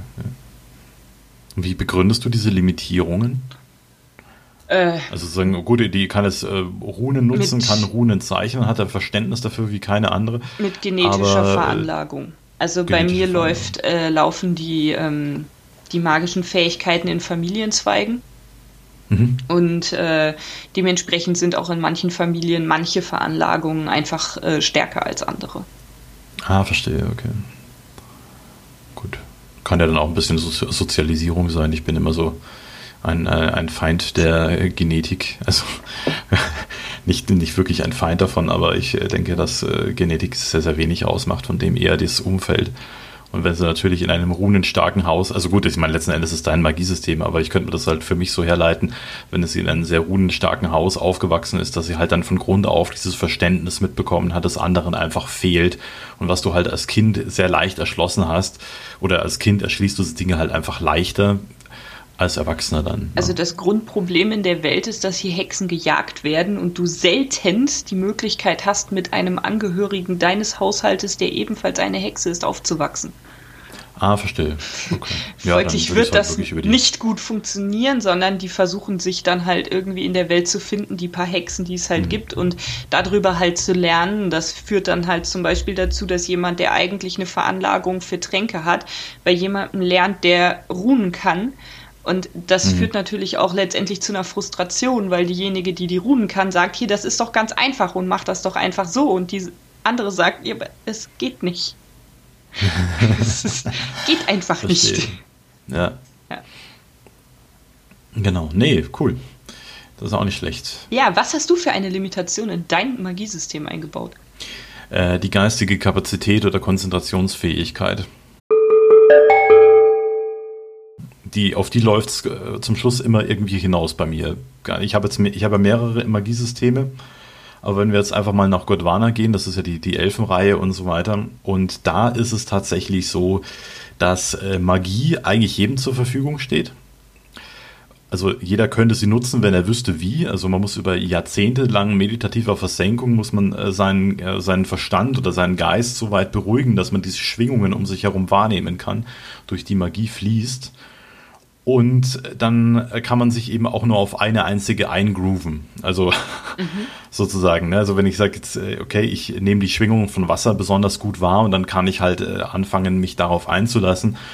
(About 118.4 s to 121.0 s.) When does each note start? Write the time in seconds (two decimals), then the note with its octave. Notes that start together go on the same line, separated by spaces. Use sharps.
118.51 A4
118.70 A4
118.91 A4
119.10 D5
119.30 G5
119.50 A4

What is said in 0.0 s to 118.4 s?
Ja. Und wie begründest du diese Limitierungen? Äh, also sagen, gut, die kann es äh, Runen nutzen, kann Runen zeichnen, hat ein Verständnis dafür wie keine andere. Mit genetischer aber, äh, Veranlagung. Also bei mir läuft, äh, laufen die, ähm, die magischen Fähigkeiten in Familienzweigen. Mhm. Und äh, dementsprechend sind auch in manchen Familien manche Veranlagungen einfach äh, stärker als andere. Ah, verstehe, okay. Kann ja dann auch ein bisschen so Sozialisierung sein. Ich bin immer so ein, äh, ein Feind der Genetik. Also nicht, nicht wirklich ein Feind davon, aber ich äh, denke, dass äh, Genetik sehr, sehr wenig ausmacht, von dem eher das Umfeld. Und wenn sie natürlich in einem runenstarken Haus, also gut, ich meine, letzten Endes ist dein Magiesystem, aber ich könnte mir das halt für mich so herleiten, wenn es in einem sehr runenstarken Haus aufgewachsen ist, dass sie halt dann von Grund auf dieses Verständnis mitbekommen hat, das anderen einfach fehlt. Und was du halt als Kind sehr leicht erschlossen hast, oder als Kind erschließt du diese Dinge halt einfach leichter, als Erwachsener dann. Ne? Also das Grundproblem in der Welt ist, dass hier Hexen gejagt werden und du selten die Möglichkeit hast, mit einem Angehörigen deines Haushaltes, der ebenfalls eine Hexe ist, aufzuwachsen. Ah, verstehe. Okay. Ja, Folglich wird halt das nicht gut funktionieren, sondern die versuchen sich dann halt irgendwie in der Welt zu finden, die paar Hexen, die es halt mhm. gibt und darüber halt zu lernen. Das führt dann halt zum Beispiel dazu, dass jemand, der eigentlich eine Veranlagung für Tränke hat, bei jemandem lernt, der runen kann und das mhm. führt natürlich auch letztendlich zu einer Frustration, weil diejenige, die die Runen kann, sagt, hier, das ist doch ganz einfach und macht das doch einfach so. Und die andere sagt, ja, es geht nicht. es geht einfach Verstehe. nicht. Ja. ja. Genau. Nee, cool. Das ist auch nicht schlecht. Ja, was hast du für eine Limitation in dein Magiesystem eingebaut? Äh, die geistige Kapazität oder Konzentrationsfähigkeit